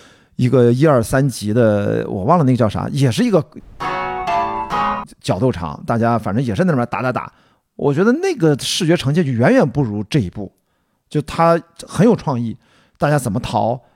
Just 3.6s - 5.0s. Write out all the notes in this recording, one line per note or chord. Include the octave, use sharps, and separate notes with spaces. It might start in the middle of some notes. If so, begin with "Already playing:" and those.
C#3 F#3 B3 C#4 F#4
A2 G3 G4 F5 A5
F2 B2 G#3 B4 C#5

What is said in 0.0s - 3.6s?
一个一二三级的，我忘了那个叫啥，也是一个